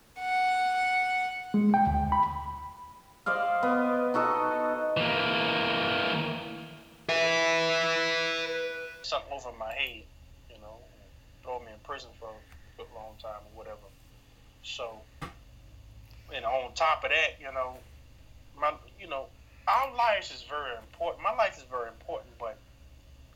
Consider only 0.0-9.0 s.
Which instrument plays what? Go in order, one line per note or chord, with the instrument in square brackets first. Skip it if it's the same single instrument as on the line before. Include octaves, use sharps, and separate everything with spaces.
[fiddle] F#5
[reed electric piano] G#3
G5
D2
B5
[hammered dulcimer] C5 D5 D#5 F5
B3
D#4 F#4 A4 D#5
[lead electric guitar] E3 A#3
B4 E5